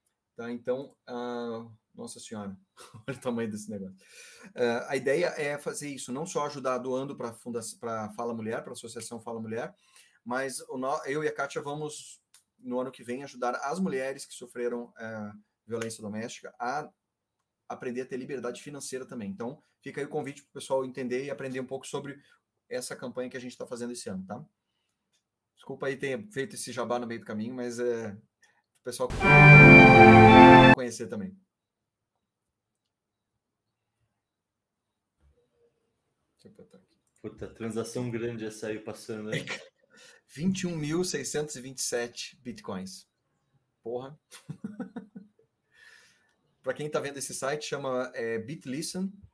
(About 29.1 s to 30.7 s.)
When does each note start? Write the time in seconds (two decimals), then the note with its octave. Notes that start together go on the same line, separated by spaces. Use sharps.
29.21 D3 G3 G5
29.57 C3 F3 A3
29.93 A2 F3 A3
30.28 C3 F3 A3 A5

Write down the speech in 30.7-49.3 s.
conhecer também. Deixa eu botar aqui. Puta, transação grande essa aí passando, hein? 21.627 bitcoins. Porra. Para quem está vendo esse site, chama é, BitListen.